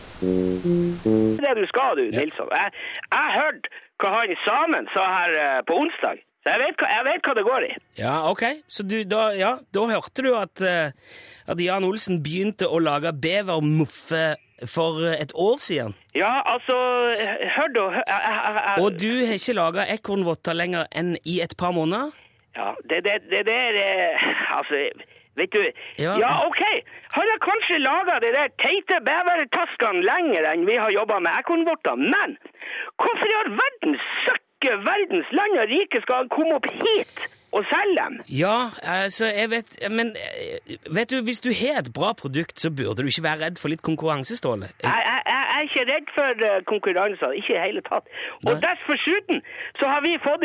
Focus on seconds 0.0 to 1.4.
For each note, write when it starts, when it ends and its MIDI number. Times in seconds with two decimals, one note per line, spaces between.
0.22 0.55 42
0.64 0.92 53
1.05 1.32 45